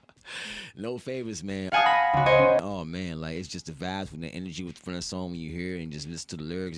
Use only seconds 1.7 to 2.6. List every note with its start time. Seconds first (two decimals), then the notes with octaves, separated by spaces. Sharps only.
1.72 F5 F#5 G#5 A5 D#6
1.86 B5 A#6
2.13 C#2 F#4
2.26 C5 C#5 D#5
2.39 C#4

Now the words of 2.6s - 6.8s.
Oh man, like it's just the vibes with the energy with from the song when you hear it and just listen to the lyrics.